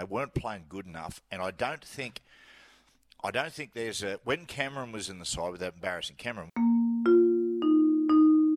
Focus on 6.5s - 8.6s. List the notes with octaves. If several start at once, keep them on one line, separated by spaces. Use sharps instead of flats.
A#3
F4
D#4
D#4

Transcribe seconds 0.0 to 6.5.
They weren't playing good enough, and I don't think. I don't think there's a when Cameron was in the side without embarrassing Cameron.